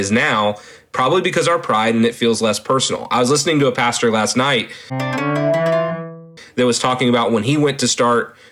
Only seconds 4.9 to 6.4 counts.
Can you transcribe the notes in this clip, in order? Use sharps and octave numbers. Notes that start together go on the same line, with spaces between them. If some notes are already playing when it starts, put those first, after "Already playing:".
Already playing: C3
D4
C4
D3 C#4
E4
E3 E4
E4
F4